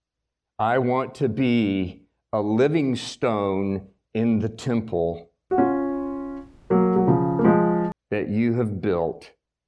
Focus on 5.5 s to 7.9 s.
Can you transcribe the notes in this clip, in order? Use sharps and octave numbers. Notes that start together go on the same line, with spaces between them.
F#4
C#4 F4
F#3 A#3
F#3
C#3 F3
A#3
F3 G#3